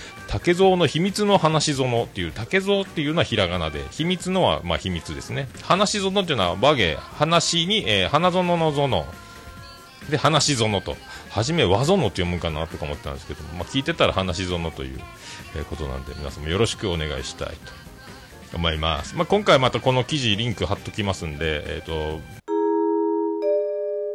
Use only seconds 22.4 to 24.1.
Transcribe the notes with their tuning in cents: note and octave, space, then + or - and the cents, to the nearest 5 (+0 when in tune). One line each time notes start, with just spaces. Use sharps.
E4 +0 G#4 -5 A#5 +0
G#4 +0 D5 +20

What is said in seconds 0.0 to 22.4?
竹蔵の秘密の話園っていう、竹蔵っていうのはひらがなで、秘密のはまあ秘密ですね。話園っていうのは和芸、話に、えー、花園の園、で、話園と、初め和園って読むかなとか思ってたんですけど、まあ、聞いてたら話園という、え、ことなんで、皆さんもよろしくお願いしたいと。思います。まあ、今回またこの記事リンク貼っときますんで、えっ、ー、と、